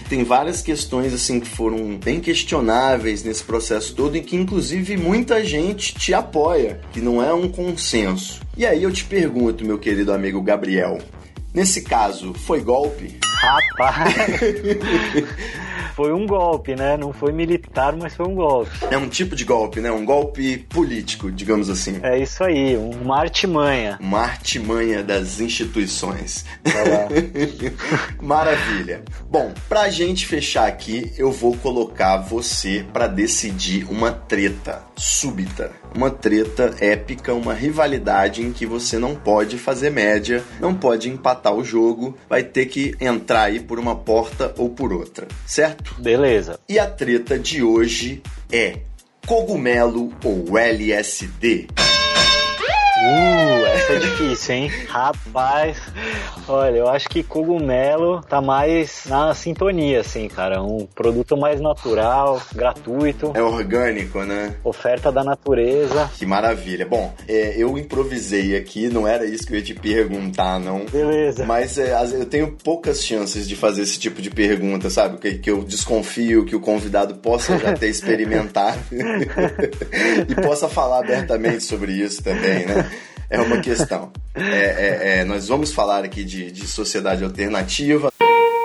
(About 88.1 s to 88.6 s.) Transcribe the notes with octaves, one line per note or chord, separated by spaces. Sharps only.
A#4